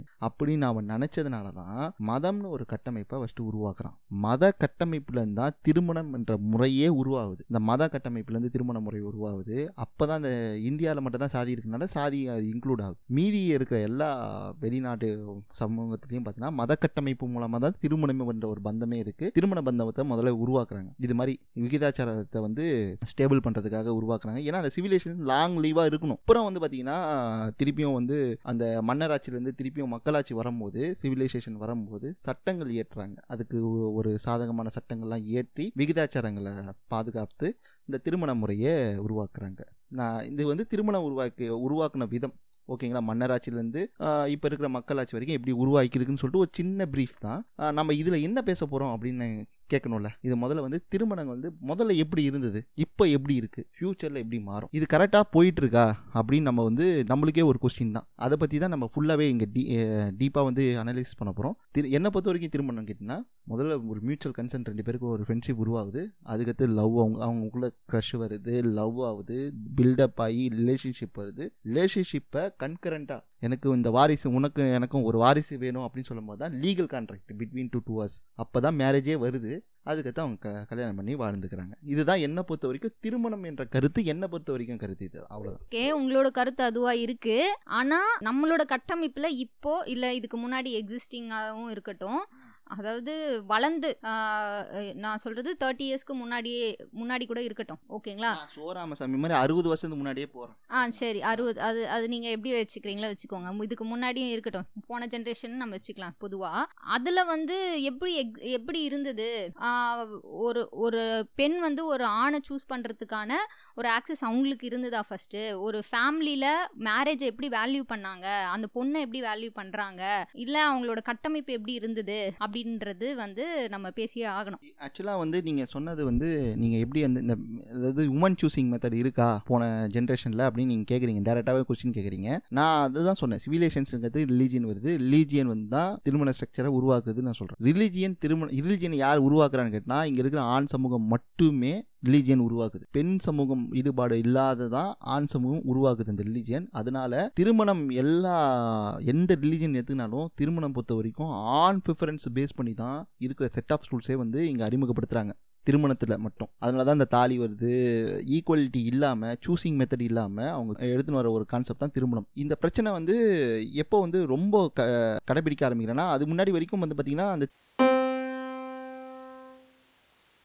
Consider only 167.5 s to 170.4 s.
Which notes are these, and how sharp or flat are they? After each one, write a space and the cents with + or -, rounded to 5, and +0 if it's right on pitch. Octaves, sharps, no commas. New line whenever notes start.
C4 -10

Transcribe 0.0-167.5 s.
அப்படின்னு அவன் நினச்சதுனால தான் மதம்னு ஒரு கட்டமைப்பை ஃபஸ்ட்டு உருவாக்குறான். மத கட்டமைப்புலேருந்து தான் திருமணம் என்ற முறையே உருவாகுது. இந்த மத கட்டமைப்புலேருந்து திருமண முறை உருவாகுது. அப்போ தான் இந்த இந்தியாவில் மட்டும் தான் சாதி இருக்கனால சாதி அது இன்க்ளூட் ஆகுது. மீதி இருக்க எல்லா வெளிநாட்டு சமூகத்துலேயும் பார்த்தீங்கன்னா மத கட்டமைப்பு மூலமாக தான் திருமணம் என்ற ஒரு பந்தமே இருக்குது திருமண பந்தத்தை முதல்ல உருவாக்குறாங்க. இது மாதிரி விகிதாச்சாரத்தை வந்து ஸ்டேபிள் பண்ணுறதுக்காக உருவாக்குறாங்க. ஏன்னா அந்த சிவிலேஷன் லாங் லீவாக இருக்கணும். அப்புறம் வந்து பார்த்தீங்கன்னா திருப்பியும் வந்து அந்த மன்னராட்சியிலேருந்து திருப்பியும் மக்களாட்சி வரும்போது சிவிலைசேஷன் வரும்போது சட்டங்கள் இயற்றுறாங்க. அதுக்கு ஒ- ஒரு சாதகமான சட்டங்கள்லாம் இயற்றி விகிதாச்சாரங்களை பாதுகாத்து இந்த திருமண முறையை உருவாக்குறாங்க. நான் இது வந்து திருமணம் உருவாக்கி உருவாக்கின விதம். ஓகேங்களா? மன்னராட்சியிலேருந்து இப்போ இருக்கிற மக்களாட்சி வரைக்கும் எப்படி உருவாக்கியிருக்குன்னு சொல்லிட்டு ஒரு சின்ன ப்ரீஃப் தான். நம்ம இதில் என்ன பேச போகிறோம் அப்படின்னு கேட்கணும்ல. இது முதல்ல வந்து திருமணங்கள் வந்து முதல்ல எப்படி இருந்தது? இப்போ எப்படி இருக்குது ஃப்யூச்சரில் எப்படி மாறும்? இது கரெக்டாக போயிட்டு இருக்கா அப்படின்னு நம்ம வந்து நம்மளுக்கே ஒரு கொஸ்டின் தான். அதை பற்றி தான் நம்ம ஃபுல்லாகவே இங்கே டீ டீப்பாக வந்து அனலைஸ் பண்ண போகிறோம் திரு என்னை பொறுத்த வரைக்கும் திருமணம் கேட்டிங்கன்னா முதல்ல ஒரு மியூச்சுவல் கன்சென்ட் ரெண்டு பேருக்கு ஒரு ஃப்ரெண்ட்ஷிப் உருவாகுது. அதுக்கடுத்து லவ் அவங்க அவங்களுக்குள்ள க்ரஷ் வருது லவ் ஆகுது பில்டப் ஆகி ரிலேஷன்ஷிப் வருது. ரிலேஷன்ஷிப்பை கன்கரண்ட்டாக எனக்கு இந்த வாரிசு உனக்கு எனக்கும் ஒரு வாரிசு வேணும் அப்படின்னு சொல்லும்போது தான் legal contract between two two hours அப்போ தான் மேரேஜே வருது. அதுக்கடுத்து அவங்க க கல்யாணம் பண்ணி வாழ்ந்துக்கிறாங்க. இதுதான் என்னை பொறுத்த வரைக்கும் திருமணம் என்ற கருத்து என்னை பொறுத்த வரைக்கும் கருத்து இது. அவ்வளோதான் ஓகே உங்களோட கருத்து அதுவா இருக்கு. ஆனா நம்மளோட கட்டமைப்புல இப்போ இல்ல இதுக்கு முன்னாடி எக்ஸிஸ்டிங்காகவும் இருக்கட்டும் அதாவது வளர்ந்து நான் சொல்றது தேர்ட்டி இயர்ஸ்க்கு முன்னாடியே முன்னாடி கூட இருக்கட்டும். ஓகேங்களா? சோராமசாமி மாதிரி அறுபது வருஷத்துக்கு முன்னாடியே போகிறேன் ஆ சரி. அறுபது அது அது நீங்கள் எப்படி வச்சுக்கிறீங்களோ வச்சுக்கோங்க. இதுக்கு முன்னாடியும் இருக்கட்டும். போன ஜென்ரேஷன் நம்ம வச்சுக்கலாம் பொதுவாக அதில் வந்து எப்படி எப்படி இருந்தது? ஒரு ஒரு பெண் வந்து ஒரு ஆணை சூஸ் பண்ணுறதுக்கான ஒரு ஆக்சஸ் அவங்களுக்கு இருந்ததா ஃபஸ்ட்டு ஒரு ஃபேமிலியில் மேரேஜை எப்படி வேல்யூ பண்ணாங்க? அந்த பொண்ணை எப்படி வேல்யூ பண்ணுறாங்க இல்லை அவங்களோட கட்டமைப்பு எப்படி இருந்தது? அப்படின்றது வந்து நம்ம பேசியே ஆகணும். ஆக்சுவலாக வந்து நீங்கள் சொன்னது வந்து நீங்கள் எப்படி அந்த இந்த அதாவது உமன் சூசிங் மெத்தட் இருக்கா போன ஜென்ரேஷனில் அப்படின்னு நீங்கள் கேட்குறீங்க டேரெக்டாகவே கொஸ்டின் கேட்குறீங்க நான் அதுதான் சொன்னேன். சிவிலேஷன்ஸுங்கிறது ரிலீஜியன் வருது. ரிலீஜியன் வந்து தான் திருமண ஸ்ட்ரக்சரை உருவாக்குதுன்னு நான் சொல்கிறேன் ரிலீஜியன் திருமண ரிலீஜியன் யார் உருவாக்குறான்னு கேட்டால் இங்கே இருக்கிற ஆண் சமூகம் மட்டுமே ரிலீஜியன் உருவாக்குது. பெண் சமூகம் ஈடுபாடு இல்லாததான் ஆண் சமூகம் உருவாக்குது இந்த ரிலீஜியன் அதனால திருமணம் எல்லா எந்த ரிலீஜியன் எடுத்துக்கினாலும் திருமணம் பொறுத்த வரைக்கும் ஆண் ப்ரிஃபரன்ஸ் பேஸ் பண்ணி தான் இருக்கிற செட் ஆஃப் ஸ்கூல்ஸே வந்து இங்கே அறிமுகப்படுத்துகிறாங்க திருமணத்தில் மட்டும். அதனால தான் இந்த தாலி வருது. ஈக்குவலிட்டி இல்லாமல் சூசிங் மெத்தட் இல்லாமல் அவங்க எடுத்துன்னு வர ஒரு கான்செப்ட் தான் திருமணம். இந்த பிரச்சனை வந்து எப்போ வந்து ரொம்ப க கடைபிடிக்க ஆரம்பிக்கிறேன்னா அது முன்னாடி வரைக்கும் வந்து பார்த்தீங்கன்னா அந்த